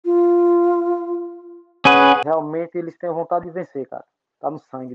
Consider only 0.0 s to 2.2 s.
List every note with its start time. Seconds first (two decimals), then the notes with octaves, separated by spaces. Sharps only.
0.05 F4
1.85 C#4 G#4 B4 F#5